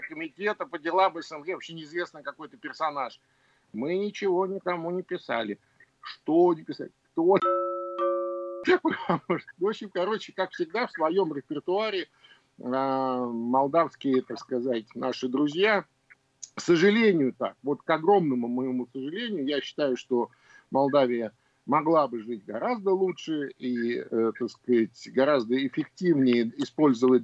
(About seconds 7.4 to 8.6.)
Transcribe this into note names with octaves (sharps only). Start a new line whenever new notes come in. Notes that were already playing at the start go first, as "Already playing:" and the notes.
F4 C#5 E6
F4 C#5 D6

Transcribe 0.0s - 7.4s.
комитета по делам СНГ, вообще неизвестно какой-то персонаж. Мы ничего никому не писали. Что не писать? Кто